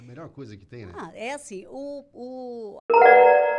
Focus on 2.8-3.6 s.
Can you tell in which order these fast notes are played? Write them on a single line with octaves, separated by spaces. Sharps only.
A#4 A#5 B4 F#5 D5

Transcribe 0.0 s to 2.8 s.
melhor coisa que tem, né? Ah, é assim, o, o,